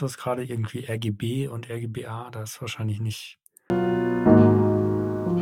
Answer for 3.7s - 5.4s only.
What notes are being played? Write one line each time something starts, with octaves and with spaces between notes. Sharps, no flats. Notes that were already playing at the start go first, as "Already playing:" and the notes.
Already playing: B2 F#3 B3 F4
G#2 D#3 A#3 D#4 F#4
F3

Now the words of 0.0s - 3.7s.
was gerade, irgendwie RGB und RGBA? Da ist wahrscheinlich nicht